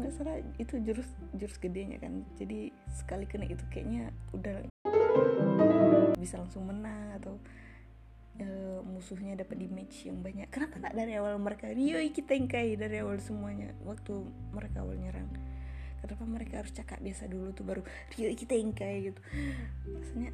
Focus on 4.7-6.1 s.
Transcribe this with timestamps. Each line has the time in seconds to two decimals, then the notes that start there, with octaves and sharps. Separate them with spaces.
4.85 G#4
4.93 A4
5.00 A#4
5.08 B4
5.15 C3 C4 C5
5.37 E3 G3
5.58 A2 D#4 D#5
5.70 E4 E5
5.80 F#3 D#4 D#5
5.91 D4 D5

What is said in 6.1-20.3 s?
bisa langsung menang atau uh, musuhnya dapat damage yang banyak. Kenapa nggak dari awal mereka? Ryo kita ingkai dari awal semuanya waktu mereka awal nyerang. Kenapa mereka harus cakap biasa dulu tuh baru Ryo kita ingkai gitu. Rasanya